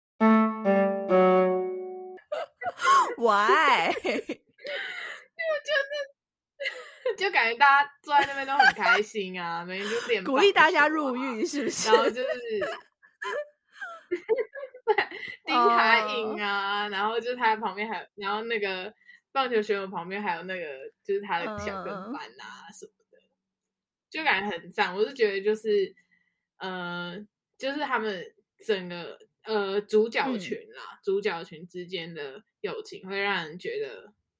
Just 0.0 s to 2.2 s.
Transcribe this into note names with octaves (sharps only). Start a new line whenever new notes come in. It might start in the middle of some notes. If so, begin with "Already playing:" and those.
A3
G3
F#3